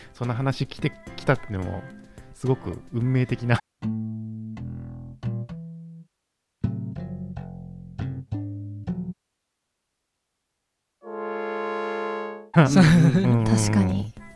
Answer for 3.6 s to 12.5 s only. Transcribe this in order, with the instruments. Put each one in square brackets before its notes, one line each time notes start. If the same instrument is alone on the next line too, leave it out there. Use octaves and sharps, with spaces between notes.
[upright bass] A2 A3
E1
A#2 G3
E3
[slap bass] A2 C3 F#3 A3
F#1 F3 F#3
F1
F#1 F#2 A2 C3
G#2 D4
D#1 F3 F#3
[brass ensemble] G#3 F4 A4 C#5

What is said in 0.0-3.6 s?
その話来てきたっていうのもすごく運命的な。